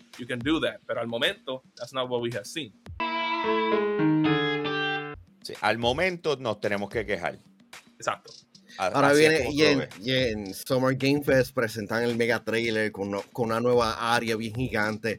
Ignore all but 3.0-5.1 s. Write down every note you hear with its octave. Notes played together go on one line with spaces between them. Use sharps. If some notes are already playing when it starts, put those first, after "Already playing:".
Already playing: A#3 E4
A3
G#3
D#3
D3 G#4
G4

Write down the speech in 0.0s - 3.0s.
you can do that, pero al momento, that's not what we have seen.